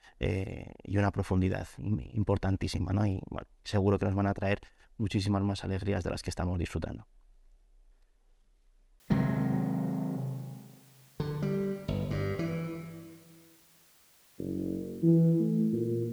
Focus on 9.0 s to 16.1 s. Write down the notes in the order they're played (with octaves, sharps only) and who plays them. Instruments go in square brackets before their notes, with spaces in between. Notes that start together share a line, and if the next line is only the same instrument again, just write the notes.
[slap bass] C3 D#3 F#3 G#3
D3
G3
G1
G2
E3
[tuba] F#1
E3
A3
A#2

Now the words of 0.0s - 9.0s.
eh, y una profundidad importantísima, ¿no? Y seguro que nos van a traer muchísimas más alegrías de las que estamos disfrutando.